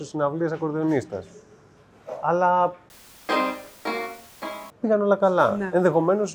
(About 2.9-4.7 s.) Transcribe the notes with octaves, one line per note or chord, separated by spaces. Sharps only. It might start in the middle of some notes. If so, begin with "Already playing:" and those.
G3 C4 D#4 G#4 C5
A#3 C#4 F#4 A#4
G#3 C#4 E4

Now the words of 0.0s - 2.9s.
συναυλίες ακορδεονίστα. Αλλά